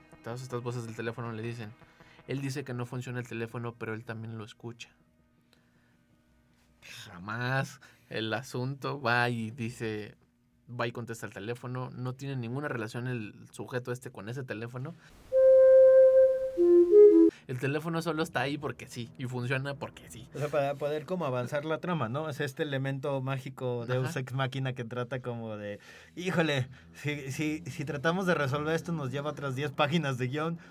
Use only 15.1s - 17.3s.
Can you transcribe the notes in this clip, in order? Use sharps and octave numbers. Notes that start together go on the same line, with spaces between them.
C5
F4
G#4
E4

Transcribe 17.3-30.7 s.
El teléfono solo está ahí porque sí y funciona porque sí. O sea, para poder como avanzar la trama, ¿no? Es este elemento mágico de Ajá. Ex Máquina que trata como de, híjole, si, si, si tratamos de resolver esto nos lleva otras 10 páginas de guion,